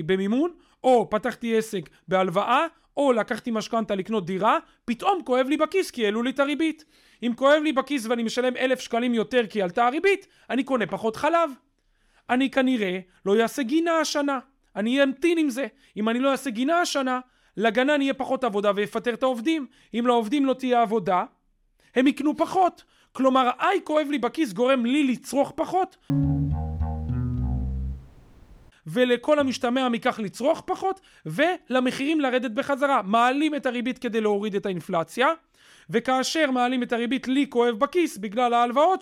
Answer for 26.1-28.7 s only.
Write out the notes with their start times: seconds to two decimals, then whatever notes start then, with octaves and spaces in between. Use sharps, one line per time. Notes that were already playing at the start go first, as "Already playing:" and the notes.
Already playing: D3 C#4
26.23 D#2
26.51 D#2
26.80 D#2
27.09 B2
27.37 C2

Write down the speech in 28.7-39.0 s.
ולכל המשתמע מכך לצרוך פחות, ולמחירים לרדת בחזרה. מעלים את הריבית כדי להוריד את האינפלציה, וכאשר מעלים את הריבית לי כואב בכיס בגלל ההלוואות